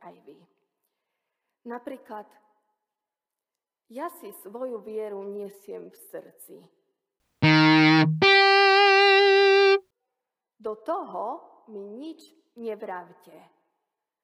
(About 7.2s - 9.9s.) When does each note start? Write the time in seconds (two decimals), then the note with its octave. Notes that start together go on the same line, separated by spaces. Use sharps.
7.43 D#3
8.23 G4